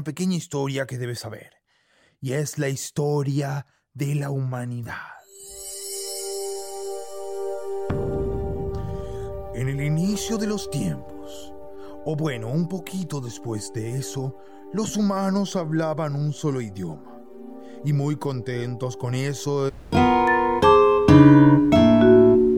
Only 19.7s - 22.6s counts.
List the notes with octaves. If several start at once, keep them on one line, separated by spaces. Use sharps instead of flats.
B3 F4 A#4
A6
G#4 C5 A5 D6
C#3 D4 D#4 B4
A2 A#3 E5
F#4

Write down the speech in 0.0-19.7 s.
pequeña historia que debes saber. Y es la historia de la humanidad. En el inicio de los tiempos, o bueno, un poquito después de eso, los humanos hablaban un solo idioma. Y muy contentos con eso